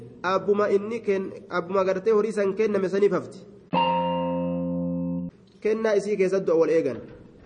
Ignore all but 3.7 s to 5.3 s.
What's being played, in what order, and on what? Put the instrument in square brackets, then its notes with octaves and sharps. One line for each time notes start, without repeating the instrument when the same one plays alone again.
[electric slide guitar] F2 C5 A5 A#5